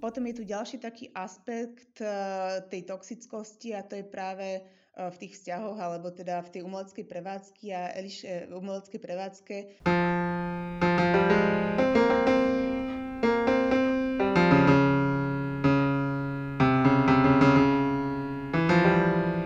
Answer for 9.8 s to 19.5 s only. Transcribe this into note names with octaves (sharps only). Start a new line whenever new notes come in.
F3
F3
F3
G3
G#3
C4
A#3
C4
C4
A#3
C4
C4
G3
F3
C#3
C#3
C#3
C3
C#3
C3
C#3
C#3
C#3
E3
F3
G3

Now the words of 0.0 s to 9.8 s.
potom je tu ďalší taký aspekt e, tej toxickosti a to je práve v tých vzťahoch alebo teda v tej umeleckej prevádzky a Eliš, e, umeleckej prevádzke